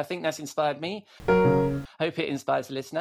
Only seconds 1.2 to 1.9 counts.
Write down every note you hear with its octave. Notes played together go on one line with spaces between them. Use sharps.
F#3 A#4
C#3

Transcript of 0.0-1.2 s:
I think that's inspired me.